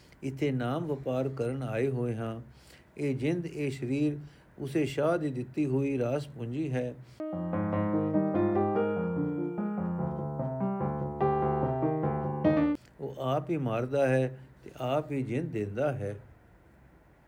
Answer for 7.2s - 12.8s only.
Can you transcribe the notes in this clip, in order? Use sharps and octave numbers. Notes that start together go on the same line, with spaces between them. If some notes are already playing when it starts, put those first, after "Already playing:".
Already playing: D#4
F2
G#2
G#2
D#3
G3 D#4
G#2 F4
G#2 G4
G#3 A#4
F2
D3
F3
G#3
F2
D2
D2
C3
G3
D2
D2
D2 G4
D2
C3
D#3
D2
D2
D#2 D#4
D4